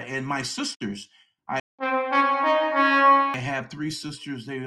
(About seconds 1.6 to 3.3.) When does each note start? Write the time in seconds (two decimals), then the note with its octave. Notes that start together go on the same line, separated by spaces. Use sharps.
1.81 C4
2.11 C#4
2.43 D#4
2.73 C#4